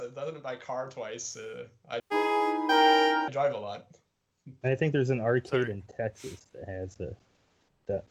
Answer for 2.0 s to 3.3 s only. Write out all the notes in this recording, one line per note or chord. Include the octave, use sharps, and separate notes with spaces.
D#4 E4 G#4 B4
C#4 A#4 G5 C6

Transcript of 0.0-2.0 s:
I've done it by car twice. Uh, I